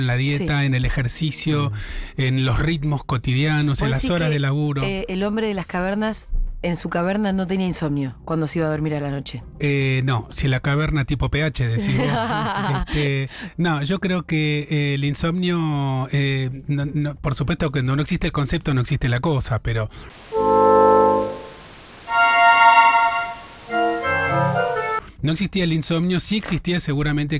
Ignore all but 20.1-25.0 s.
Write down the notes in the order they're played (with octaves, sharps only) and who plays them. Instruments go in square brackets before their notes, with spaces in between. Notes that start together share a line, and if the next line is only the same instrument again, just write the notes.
[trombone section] G#1 A4 C5
[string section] F5 A#5 C#6 F6
[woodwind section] A3 E4 A#4 F5
F#2 D#3 C5 C#5 C6 E6
A2 C#3 F3
A#4 B4 D5 F5
A4